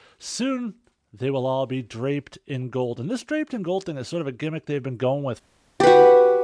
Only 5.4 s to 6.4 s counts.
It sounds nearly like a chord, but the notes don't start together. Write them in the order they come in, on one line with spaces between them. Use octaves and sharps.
G4 B4 F#4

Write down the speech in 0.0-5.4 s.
Soon they will all be draped in gold. And this draped in gold thing is sort of a gimmick they've been going with